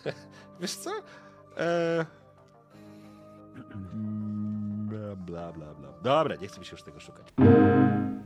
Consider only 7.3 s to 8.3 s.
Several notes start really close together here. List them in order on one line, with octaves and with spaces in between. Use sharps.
C3 G#2 A#3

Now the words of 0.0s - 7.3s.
Wiesz co? E... Bla, bla, bla, bla. Dobra, nie chcę mi się już tego szukać.